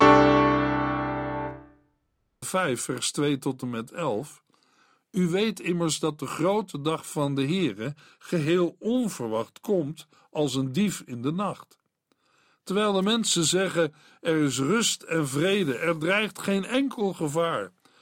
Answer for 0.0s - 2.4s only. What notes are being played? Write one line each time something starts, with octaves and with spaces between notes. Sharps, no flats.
C2 D4 G4 A4 C#6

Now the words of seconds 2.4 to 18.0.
5, vers 2 tot en met 11. U weet immers dat de grote dag van de Heere geheel onverwacht komt als een dief in de nacht. Terwijl de mensen zeggen: er is rust en vrede, er dreigt geen enkel gevaar,